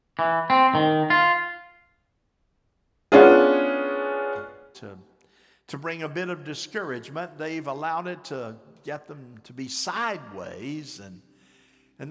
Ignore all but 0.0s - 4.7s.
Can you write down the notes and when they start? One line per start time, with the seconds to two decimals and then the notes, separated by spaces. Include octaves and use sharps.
0.19 E3
0.50 C4
0.75 D#3
1.10 F4
3.12 B3 C#4 D4 F4 G#4